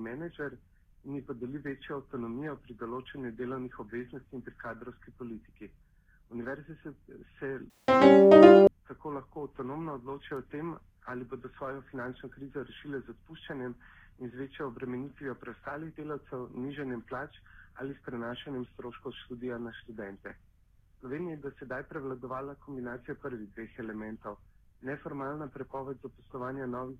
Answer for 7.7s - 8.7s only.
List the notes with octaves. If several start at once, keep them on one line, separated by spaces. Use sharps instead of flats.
C4
G3 C#4
D#4
F4